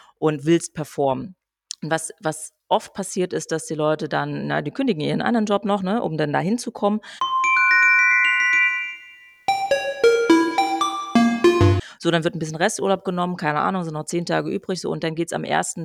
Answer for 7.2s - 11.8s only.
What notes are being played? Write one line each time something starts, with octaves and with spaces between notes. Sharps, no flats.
C6
D7
F#6
A#6
D7
B6
C7
F7
B6
D7
G5
C#5
A#4
E4
G5
D6
A#3
F4
G2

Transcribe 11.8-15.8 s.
So, dann wird 'n bisschen Resturlaub genommen, keine Ahnung, sind noch 10 Tage übrig, so, und dann geht's am 1.